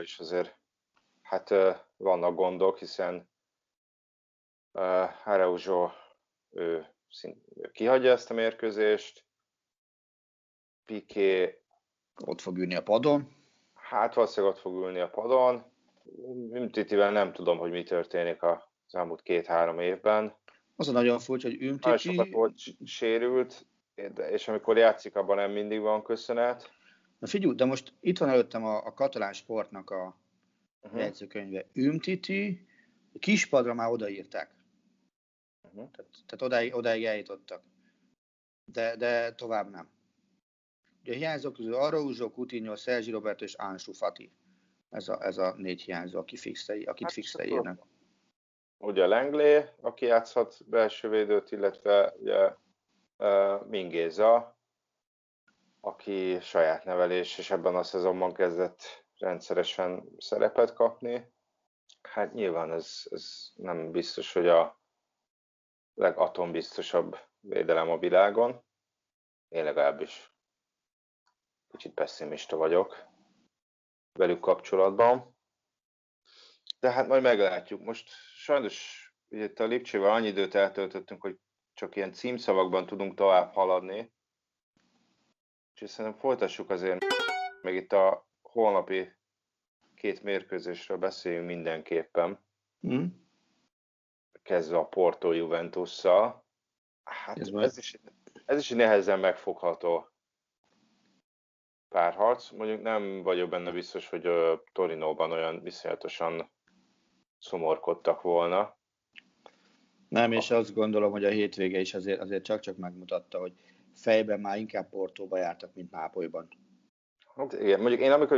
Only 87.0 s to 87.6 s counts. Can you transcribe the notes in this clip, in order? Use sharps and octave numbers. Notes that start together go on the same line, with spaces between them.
G4
B4
A#4
F#5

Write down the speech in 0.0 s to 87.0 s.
is azért hát vannak gondok, hiszen uh, Araujo ő, szint, ő kihagyja ezt a mérkőzést, Piqué ott fog ülni a padon. Hát valószínűleg ott fog ülni a padon. Ümtitivel nem tudom, hogy mi történik az elmúlt két-három évben. Az a nagyon furcsa, hogy Ümtiti... Nagyon sokat volt sérült, és amikor játszik, abban nem mindig van köszönet. Na figyelj, de most itt van előttem a, a katalán sportnak a uh-huh. jegyzőkönyve. Ümtiti, kispadra már odaírták. Uh-huh. Tehát, tehát odáig, odáig eljutottak. De, de tovább nem. Ugye hiányzók közül Araúzsó, Coutinho, Sergi Roberto és Ansu Fati. Ez a, ez a négy hiányzó, aki fixe, akit hát, fixe írnak. Ugye Lenglé, aki játszhat belső védőt, illetve ugye uh, Mingéza, aki saját nevelés, és ebben a szezonban kezdett rendszeresen szerepet kapni. Hát nyilván ez, ez nem biztos, hogy a legatombiztosabb védelem a világon. Én legalábbis kicsit pessimista vagyok velük kapcsolatban. De hát majd meglátjuk. Most sajnos ugye itt a Lipcsével annyi időt eltöltöttünk, hogy csak ilyen címszavakban tudunk tovább haladni. És szerintem folytassuk azért